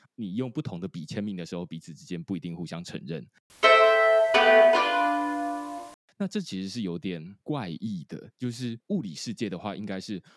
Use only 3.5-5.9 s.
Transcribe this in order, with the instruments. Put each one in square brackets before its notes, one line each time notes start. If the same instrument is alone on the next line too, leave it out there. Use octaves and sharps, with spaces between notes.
[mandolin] A4 C5 E5 G5
A3 B3 G4 B4
D4 F4 B4